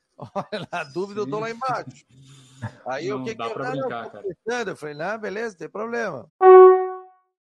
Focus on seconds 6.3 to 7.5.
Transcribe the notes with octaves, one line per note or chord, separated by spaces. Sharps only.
F#4